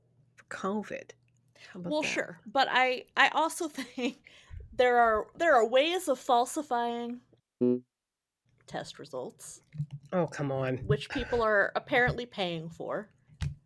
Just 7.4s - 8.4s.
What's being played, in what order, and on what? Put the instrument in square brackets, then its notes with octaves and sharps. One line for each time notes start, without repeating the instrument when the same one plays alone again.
[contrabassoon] B2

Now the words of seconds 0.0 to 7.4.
for COVID. Well, that? sure, but I I also think there are there are ways of falsifying